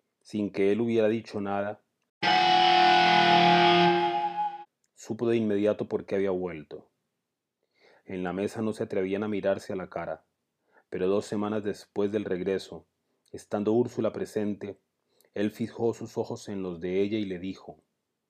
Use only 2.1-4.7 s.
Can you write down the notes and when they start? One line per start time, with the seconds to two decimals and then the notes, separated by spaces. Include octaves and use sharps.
2.23 F3 F#5 G#5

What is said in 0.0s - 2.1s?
sin que él hubiera dicho nada,